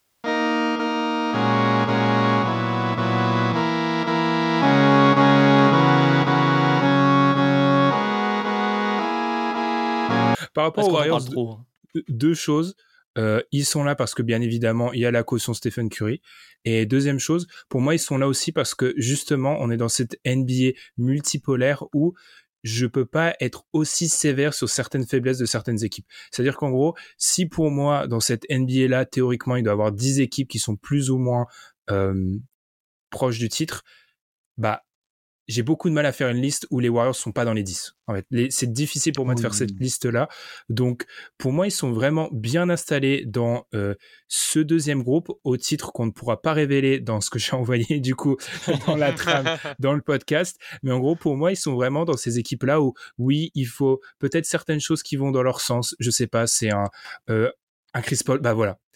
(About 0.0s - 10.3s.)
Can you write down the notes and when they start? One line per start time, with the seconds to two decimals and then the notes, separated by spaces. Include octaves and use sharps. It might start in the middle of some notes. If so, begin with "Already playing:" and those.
0.24 A#3 D#4 A#4
0.79 A#3 D#4 A#4
1.33 A#2 G#3 C#4 F#4 A#4
1.87 A#2 G#3 C#4 F#4 A#4
2.43 A#2 F#3 B3 E4
2.97 A#2 F#3 B3 E4
3.52 E3 A#3 E4 A#4
4.07 E3 A#3 E4 A#4
4.62 C#3 G#3 C#4 F#4 A#4
5.16 C#3 G#3 C#4 F#4 A#4
5.71 C#3 E3 B3 F#4 A#4
6.26 C#3 E3 B3 F#4 A#4
6.81 C#3 F#3 C#4
7.35 C#3 F#3 C#4
7.90 G#3 B3 F#4 A#4
8.44 G#3 B3 F#4 A#4
8.99 A#3 E4 G#4
9.54 A#3 E4 G#4
10.08 A#2 F#3 A#3 C#4 G#4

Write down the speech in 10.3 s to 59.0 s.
par rapport aux Warriors, deux choses. Euh, ils sont là parce que bien évidemment il y a la caution Stephen Curry. Et deuxième chose, pour moi ils sont là aussi parce que justement on est dans cette NBA multipolaire où je peux pas être aussi sévère sur certaines faiblesses de certaines équipes. C'est-à-dire qu'en gros, si pour moi dans cette NBA là théoriquement il doit y avoir 10 équipes qui sont plus ou moins euh, proches du titre, bah j'ai beaucoup de mal à faire une liste où les Warriors sont pas dans les 10. En fait, c'est difficile pour moi de faire cette liste-là. Donc, pour moi, ils sont vraiment bien installés dans euh, ce deuxième groupe au titre qu'on ne pourra pas révéler dans ce que j'ai envoyé du coup dans la trame, dans le podcast. Mais en gros, pour moi, ils sont vraiment dans ces équipes-là où, oui, il faut peut-être certaines choses qui vont dans leur sens. Je sais pas, c'est un euh, un Chris Paul. Bah voilà,